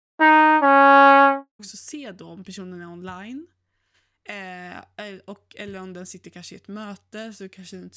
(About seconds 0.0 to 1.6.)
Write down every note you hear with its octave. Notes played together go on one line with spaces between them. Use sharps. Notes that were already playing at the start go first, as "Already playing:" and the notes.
D#4
C#4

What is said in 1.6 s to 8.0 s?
också se då om personen är online. Eh, el- och, eller om den sitter kanske i ett möte så du kanske inte